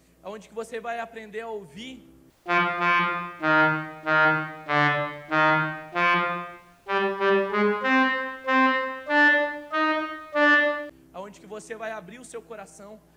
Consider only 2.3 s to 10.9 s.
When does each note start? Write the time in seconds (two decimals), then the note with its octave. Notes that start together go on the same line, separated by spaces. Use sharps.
2.48 F3
2.79 F3
3.42 D#3
4.05 D#3
4.68 D3
5.31 D#3
5.94 F3
6.88 G3
7.19 G3
7.52 G#3
7.83 C4
8.47 C4
9.08 D4
9.72 D#4
10.35 D4